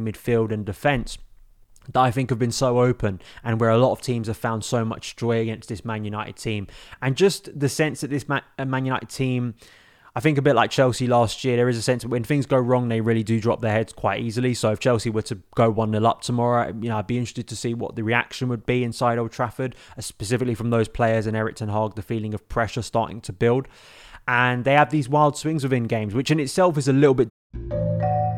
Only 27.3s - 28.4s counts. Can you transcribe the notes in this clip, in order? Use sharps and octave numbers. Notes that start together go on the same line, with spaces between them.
A#1 F4
F2 A2 E3 C5 D5
D5 F#5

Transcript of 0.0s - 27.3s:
midfield and defence that I think have been so open and where a lot of teams have found so much joy against this Man United team. And just the sense that this uh, Man United team, I think a bit like Chelsea last year, there is a sense that when things go wrong, they really do drop their heads quite easily. So if Chelsea were to go 1 0 up tomorrow, you know, I'd be interested to see what the reaction would be inside Old Trafford, uh, specifically from those players and Erik Ten Hag, the feeling of pressure starting to build and they have these wild swings within games, which in itself is a little bit